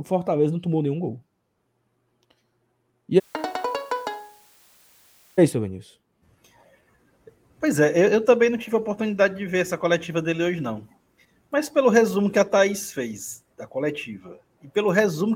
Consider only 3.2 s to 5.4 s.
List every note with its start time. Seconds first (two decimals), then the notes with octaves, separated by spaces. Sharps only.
3.35 D#4
3.44 F#4
3.55 F#4
3.64 B4
3.75 C#5
3.91 B4
4.07 G#4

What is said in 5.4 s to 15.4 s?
aí, seu Vinícius? Pois é, eu, eu, também não tive a oportunidade de ver essa coletiva dele hoje, não. Mas pelo resumo que a Thaís fez da coletiva e pelo resumo